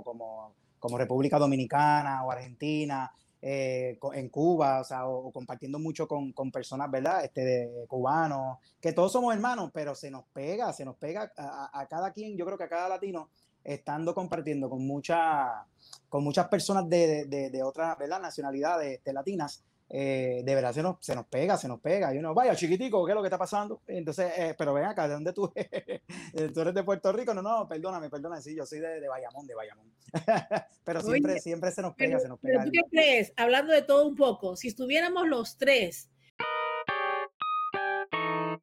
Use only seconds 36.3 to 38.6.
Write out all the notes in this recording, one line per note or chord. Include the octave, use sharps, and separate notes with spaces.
A#4 B4 D#5
G4 G#4 C#5 D5 G5
D#6
G4 D5 G5 G#5
E3 D#4 A4 A#5 C#6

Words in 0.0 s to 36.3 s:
como, como República Dominicana o Argentina, eh, en Cuba, o sea, o, compartiendo mucho con, personas, ¿verdad? Este, de, cubanos, que todos somos hermanos, pero se nos pega, se nos pega a, cada quien, yo creo que a cada latino, estando compartiendo con, mucha, con muchas personas de, de, de otras, ¿verdad? Nacionalidades de latinas, eh, de verdad se nos, se nos pega, se nos pega. Y uno, vaya, chiquitico, ¿qué es lo que está pasando? Entonces, eh, pero ven acá, ¿de dónde tú eres? ¿Tú eres de Puerto Rico? No, no, perdóname, perdóname, sí, yo soy de, de Bayamón, de Bayamón. pero siempre, Oye, siempre se nos pega, pero, se nos pega. ¿Tú qué crees? Hablando de todo un poco, si estuviéramos los tres,